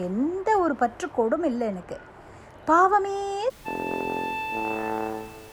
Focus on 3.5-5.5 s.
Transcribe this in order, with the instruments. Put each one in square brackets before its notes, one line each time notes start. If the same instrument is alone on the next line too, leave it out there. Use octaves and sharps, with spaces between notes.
[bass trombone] F1 [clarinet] A5
[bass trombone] A2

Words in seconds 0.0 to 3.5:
எந்த ஒரு பற்றுக்கோடும் இல்லை எனக்கு. பாவமே